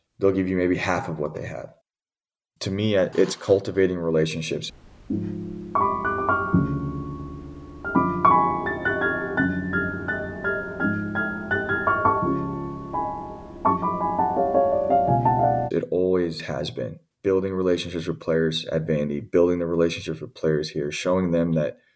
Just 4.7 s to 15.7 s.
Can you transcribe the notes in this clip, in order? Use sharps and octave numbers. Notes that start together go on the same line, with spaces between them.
G#2 F3
C#6
B5 D6
D6 F#6
D6
C#6 F6
D2 C#3 F3
F6
F#2 D3 F3 B5 D6
C#6
G#5 B5
A6
F#6 A6
F6 G#6
F#2 D3 F3 F#6 A6
F6 G#6
F#6 A6
F6 G#6
G#2 F3 F6 G#6
F6 G#6
F#6 A6
F6 G#6
C#6 F6
A5 C#6
C#2 C#3 F3
G#5 B5
F#2 A5 C#6
F3
B5 D6
G#5 B5
F#5 A5
C#5 F5
C#5 F5
D5
C#5 F5
C#2 B2 F5 G#5
F#5 A5
F5
D5 F#5